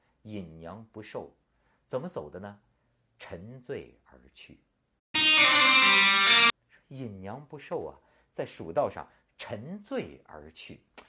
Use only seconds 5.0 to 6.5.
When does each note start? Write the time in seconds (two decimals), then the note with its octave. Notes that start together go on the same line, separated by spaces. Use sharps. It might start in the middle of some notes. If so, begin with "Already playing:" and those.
5.15 D#4
5.37 D4
5.44 C4
5.51 D4
5.60 C4
5.82 G3
6.26 A#3